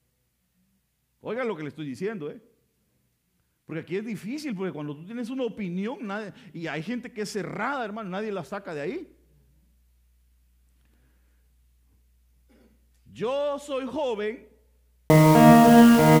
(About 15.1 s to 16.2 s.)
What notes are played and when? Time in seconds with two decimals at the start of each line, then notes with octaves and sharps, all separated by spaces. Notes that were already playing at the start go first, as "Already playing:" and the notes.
Already playing: D#3
15.35 A#3
15.67 A#3
15.99 D#3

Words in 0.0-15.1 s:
Oigan lo que le estoy diciendo, ¿eh? Porque aquí es difícil, porque cuando tú tienes una opinión, y hay gente que es cerrada, hermano, nadie la saca de ahí. Yo soy joven